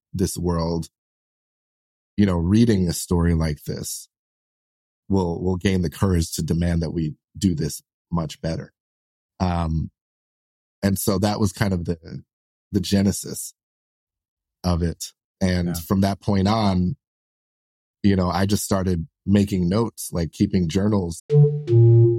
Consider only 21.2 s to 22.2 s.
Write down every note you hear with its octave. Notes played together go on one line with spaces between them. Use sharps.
D3
A#2